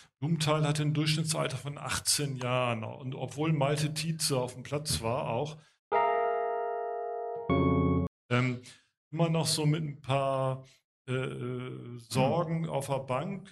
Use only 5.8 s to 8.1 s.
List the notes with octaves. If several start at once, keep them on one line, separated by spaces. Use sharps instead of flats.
G#4 A#4 E5 F5 A#5
F2 C#3 F#3 C#6